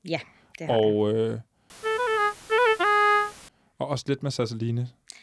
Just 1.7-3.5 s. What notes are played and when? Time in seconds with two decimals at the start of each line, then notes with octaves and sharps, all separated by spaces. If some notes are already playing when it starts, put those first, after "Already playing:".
1.84 A4
1.98 B4
2.07 A4
2.17 G#4
2.51 A4
2.58 B4
2.66 A4
2.80 F4
2.84 G#4